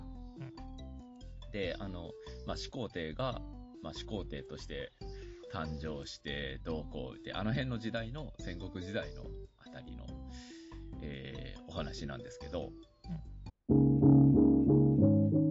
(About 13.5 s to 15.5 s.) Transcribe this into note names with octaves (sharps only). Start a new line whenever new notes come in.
C#2 C#3 A#3 D#4 G#4
C#2 C#3 A#3 D#4 G#4
C#2 C#3 A#3 D#4 G#4
C#2 C#3 A#3 D#4 G#4
G#2 D#3 C#4
D#3 C#4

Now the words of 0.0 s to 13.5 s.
うんで、あの、まあ始皇帝が、まあ始皇帝として誕生して、どうこうって、あの辺の時代の、戦国時代のあたりの、えーお話なんですけど、